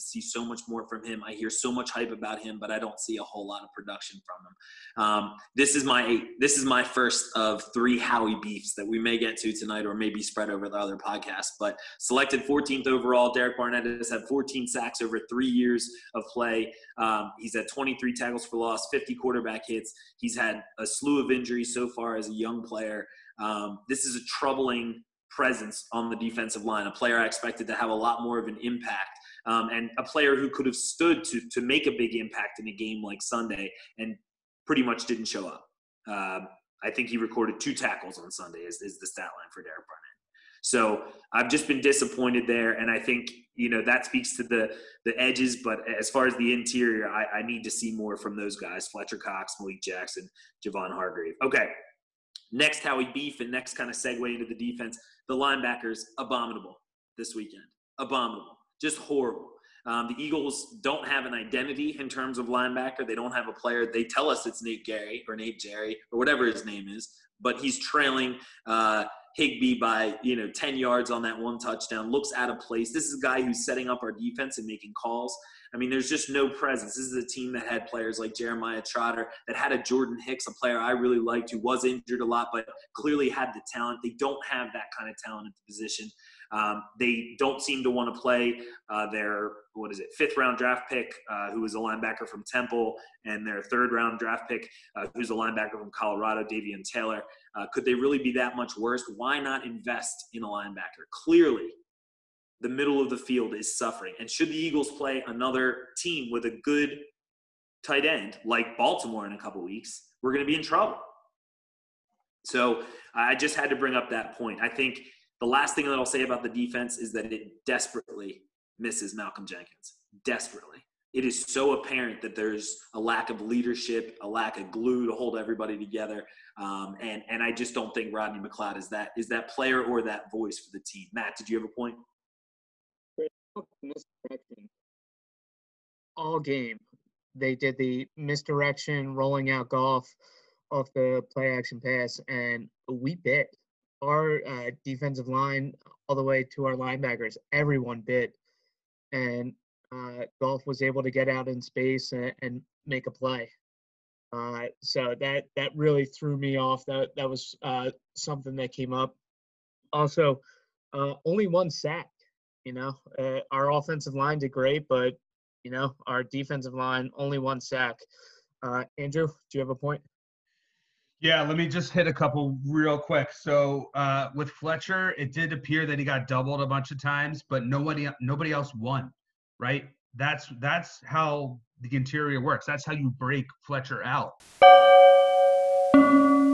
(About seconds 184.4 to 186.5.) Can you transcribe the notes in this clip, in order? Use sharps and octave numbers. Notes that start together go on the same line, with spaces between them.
C#5 F#5
C#4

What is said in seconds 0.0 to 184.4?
see so much more from him. I hear so much hype about him, but I don't see a whole lot of production from him. Um, this is my this is my first of three Howie beefs that we may get to tonight, or maybe spread over the other podcasts. But selected 14th overall, Derek Barnett has had 14 sacks over three years of play. Um, he's had 23 tackles for loss, 50 quarterback hits. He's had a slew of injuries so far as a young player. Um, this is a troubling presence on the defensive line, a player I expected to have a lot more of an impact, um, and a player who could have stood to, to make a big impact in a game like Sunday and pretty much didn't show up. Uh, I think he recorded two tackles on Sunday, is, is the stat line for Derek Barnett. So I've just been disappointed there, and I think you know that speaks to the the edges. But as far as the interior, I, I need to see more from those guys: Fletcher Cox, Malik Jackson, Javon Hargrave. Okay, Next, Howie Beef, and next kind of segue into the defense. The linebackers, abominable this weekend. Abominable. Just horrible. Um, the Eagles don't have an identity in terms of linebacker. They don't have a player. They tell us it's Nate Gary or Nate Jerry or whatever his name is, but he's trailing uh, Higbee by you know 10 yards on that one touchdown. Looks out of place. This is a guy who's setting up our defense and making calls. I mean, there's just no presence. This is a team that had players like Jeremiah Trotter, that had a Jordan Hicks, a player I really liked who was injured a lot, but clearly had the talent. They don't have that kind of talent at the position. Um, they don't seem to want to play uh, their what is it fifth round draft pick, uh, who is a linebacker from Temple, and their third round draft pick, uh, who's a linebacker from Colorado, Davion Taylor. Uh, could they really be that much worse? Why not invest in a linebacker? Clearly, the middle of the field is suffering. And should the Eagles play another team with a good tight end like Baltimore in a couple weeks, we're going to be in trouble. So I just had to bring up that point. I think the last thing that I'll say about the defense is that it desperately misses Malcolm Jenkins. Desperately. It is so apparent that there's a lack of leadership, a lack of glue to hold everybody together, um, and and I just don't think Rodney McLeod is that is that player or that voice for the team. Matt, did you have a point? Misdirection all game. They did the misdirection, rolling out Goff off the play action pass, and we bit our uh, defensive line all the way to our linebackers. Everyone bit, and uh, Goff was able to get out in space and, and make a play. Uh, so that that really threw me off. That that was uh, something that came up. Also, uh, only one sack you know, uh, our offensive line did great, but you know, our defensive line only one sack. Uh, Andrew, do you have a point? Yeah, let me just hit a couple real quick. So uh, with Fletcher, it did appear that he got doubled a bunch of times, but nobody nobody else won, right? That's that's how the interior works. That's how you break Fletcher out,